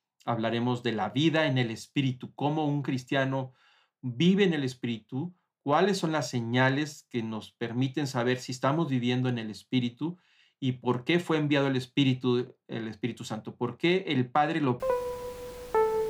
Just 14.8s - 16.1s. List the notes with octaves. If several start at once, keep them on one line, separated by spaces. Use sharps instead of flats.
C5
B4
A4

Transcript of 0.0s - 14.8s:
Hablaremos de la vida en el Espíritu, cómo un cristiano vive en el Espíritu, cuáles son las señales que nos permiten saber si estamos viviendo en el Espíritu y por qué fue enviado el Espíritu, el Espíritu Santo, por qué el Padre lo